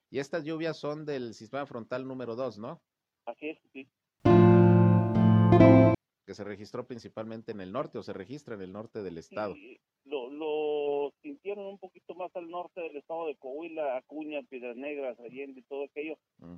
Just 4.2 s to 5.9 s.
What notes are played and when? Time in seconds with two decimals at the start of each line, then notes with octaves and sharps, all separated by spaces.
4.25 A2 F3 D4 F4
5.15 A2 F3
5.52 F4
5.60 C4 E4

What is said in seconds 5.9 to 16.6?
Que se registró principalmente en el norte o se registra en el norte del estado. Sí, lo, lo sintieron un poquito más al norte del estado de Coahuila, Acuña, Piedras Negras, Allende, todo aquello. Mm.